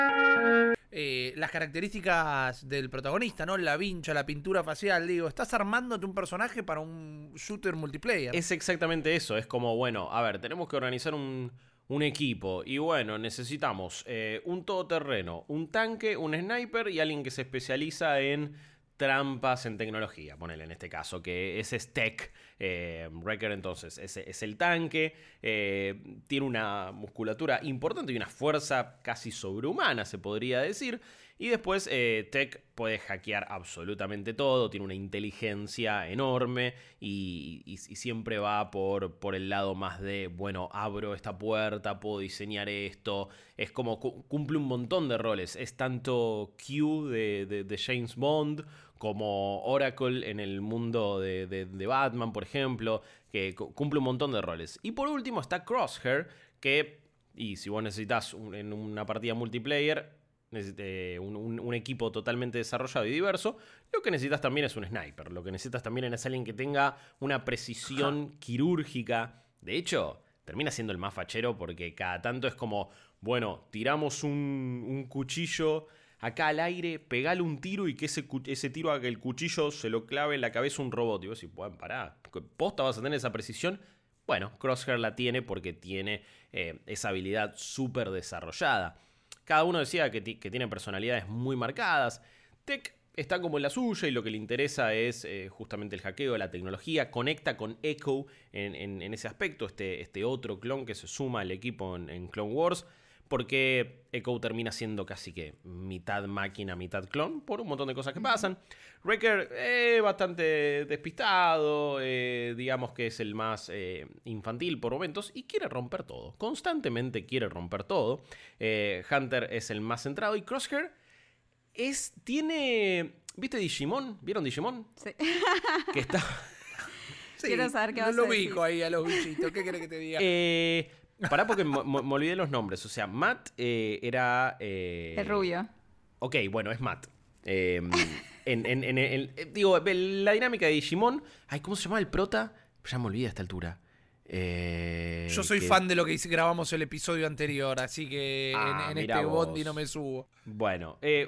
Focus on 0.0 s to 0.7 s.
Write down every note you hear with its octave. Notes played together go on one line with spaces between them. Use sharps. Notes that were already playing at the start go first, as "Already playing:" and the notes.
Already playing: C#4
A#4
A#3